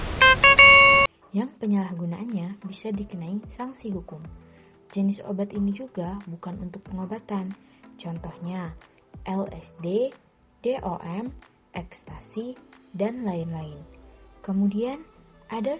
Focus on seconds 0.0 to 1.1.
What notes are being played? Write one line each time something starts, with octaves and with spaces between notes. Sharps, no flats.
C5
C#5
C#5